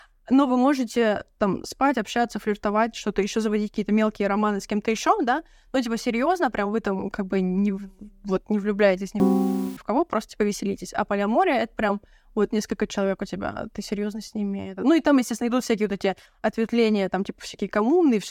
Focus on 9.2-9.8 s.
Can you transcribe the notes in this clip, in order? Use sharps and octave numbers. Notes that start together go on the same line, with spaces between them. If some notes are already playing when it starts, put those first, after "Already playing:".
Already playing: G3 C4 F#4